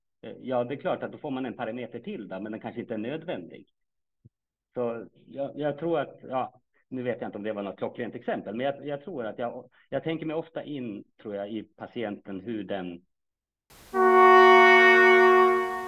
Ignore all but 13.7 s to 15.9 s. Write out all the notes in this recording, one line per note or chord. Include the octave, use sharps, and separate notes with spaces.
A#3 F#4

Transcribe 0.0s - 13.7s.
Eh, ja, det är klart att då får man en parameter till där, men den kanske inte är nödvändig. Så jag, jag tror att, ja, nu vet jag inte om det var något klockrent exempel, men jag, jag, tror att jag, jag tänker mig ofta in, tror jag, i patienten hur den,